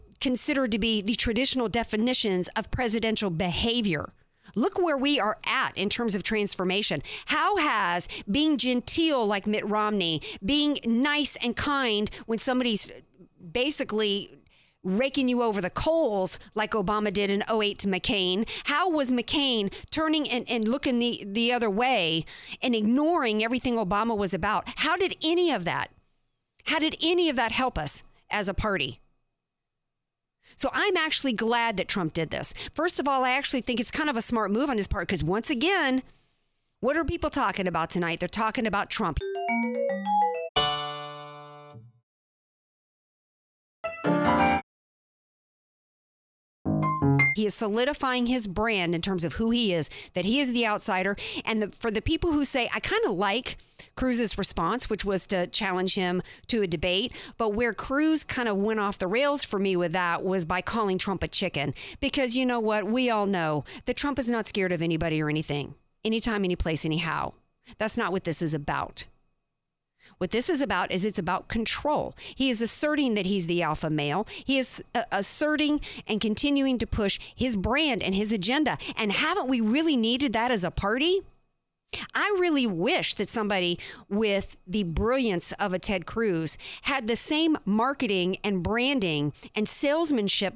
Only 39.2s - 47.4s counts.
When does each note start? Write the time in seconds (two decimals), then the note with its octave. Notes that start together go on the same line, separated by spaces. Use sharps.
39.21 G4
39.35 F5
39.49 A#3
39.63 B4
39.75 C#5
39.89 G3
40.05 G#5
40.22 B4
40.34 E5
40.56 D3 D4 F#5 C#6
43.84 E5 E7
44.04 C#3 F3 G#3 D4
44.25 D#2 C4 B5
44.38 F2 G5 A#5 C#7
46.66 G#1
46.83 C6
47.02 C#3
47.19 C7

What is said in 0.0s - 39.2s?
considered to be the traditional definitions of presidential behavior. Look where we are at in terms of transformation. How has being genteel like Mitt Romney, being nice and kind when somebody's basically raking you over the coals like Obama did in 08 to McCain? How was McCain turning and, and looking the, the other way and ignoring everything Obama was about? How did any of that, how did any of that help us as a party? So I'm actually glad that Trump did this. First of all, I actually think it's kind of a smart move on his part because once again, what are people talking about tonight? They're talking about Trump.